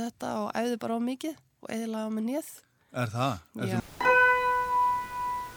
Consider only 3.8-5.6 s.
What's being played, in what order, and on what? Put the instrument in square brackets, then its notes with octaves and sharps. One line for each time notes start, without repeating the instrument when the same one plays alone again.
[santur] B4 B5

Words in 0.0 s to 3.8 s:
þetta og æfði bara á mikið og eðilega á mig nýð. Er það? Ertu Já.